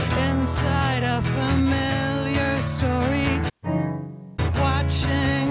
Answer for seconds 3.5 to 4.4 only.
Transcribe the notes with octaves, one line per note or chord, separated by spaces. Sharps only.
F#2 C#3 E3 D#4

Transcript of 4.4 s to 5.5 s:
Watching